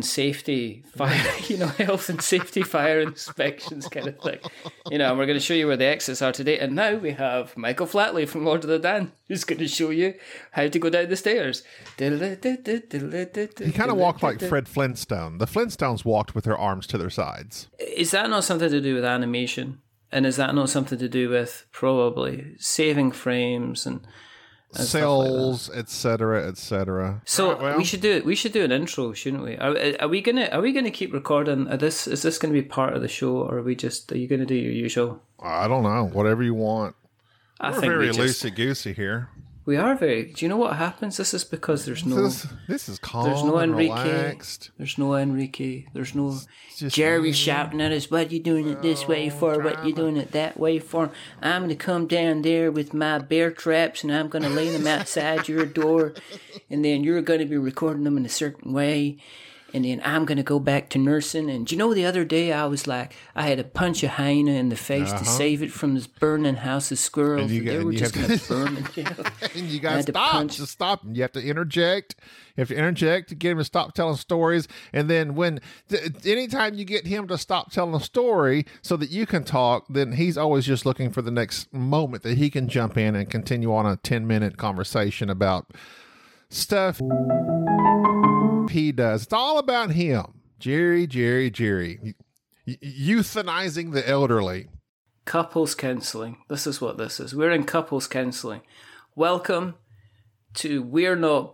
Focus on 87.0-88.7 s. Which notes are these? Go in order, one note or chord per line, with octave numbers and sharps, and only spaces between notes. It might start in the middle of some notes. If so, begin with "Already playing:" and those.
Already playing: C3
B3 E5
E3 E5
E3 E5
G#3 G#5
B5
G#3 A5
G#3 C6
D3 C6
A3